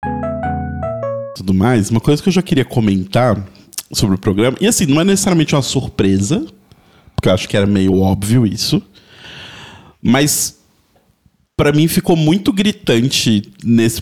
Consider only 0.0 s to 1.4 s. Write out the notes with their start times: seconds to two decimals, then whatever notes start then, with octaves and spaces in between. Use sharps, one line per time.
0.03 E2 C#3 G#3 B3 G#5
0.23 E5
0.43 E2 C#3 G#3 B3 F#5
0.83 A#2 A#3 E5
1.03 C#5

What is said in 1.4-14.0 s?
tudo mais, uma coisa que eu já queria comentar sobre o programa, e assim, não é necessariamente uma surpresa, porque eu acho que era meio óbvio isso, mas pra mim ficou muito gritante nesse